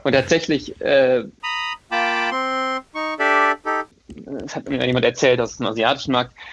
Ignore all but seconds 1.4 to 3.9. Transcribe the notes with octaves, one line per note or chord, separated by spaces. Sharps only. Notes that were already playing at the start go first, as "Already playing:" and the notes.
A#5 B5 D#6
A#3 F4 G5 A5 B5 D6
C4 C6
D#4 C#6
D4 G4 A4 D5 E5
D#4 G4 A4